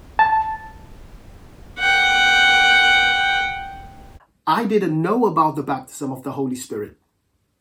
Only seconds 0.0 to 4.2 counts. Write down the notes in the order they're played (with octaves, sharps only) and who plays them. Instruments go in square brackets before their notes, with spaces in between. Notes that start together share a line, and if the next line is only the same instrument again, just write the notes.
[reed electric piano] A5
[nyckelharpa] F#5 G5